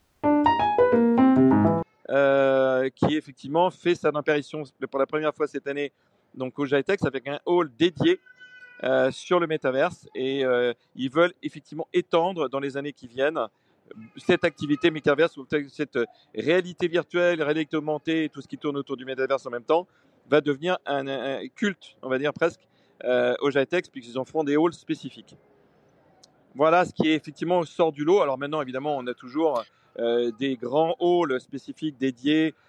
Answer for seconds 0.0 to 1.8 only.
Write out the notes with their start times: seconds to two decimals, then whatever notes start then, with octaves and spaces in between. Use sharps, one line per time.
0.24 D4
0.46 A#5
0.59 G#5
0.78 B4
0.92 A#3
1.18 C4
1.36 C3
1.51 G#2
1.65 E3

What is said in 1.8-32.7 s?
euh, qui effectivement fait sa apparition pour la première fois cette année donc au GITEX avec un hall dédié euh, sur le métaverse. Et euh, ils veulent effectivement étendre dans les années qui viennent cette activité métaverse, cette réalité virtuelle, réalité augmentée tout ce qui tourne autour du métaverse en même temps, va devenir un culte, on va dire presque, euh, au GITEX puisqu'ils en font des halls spécifiques. Voilà ce qui est effectivement sort du lot. Alors maintenant, évidemment, on a toujours euh, des grands halls spécifiques dédiés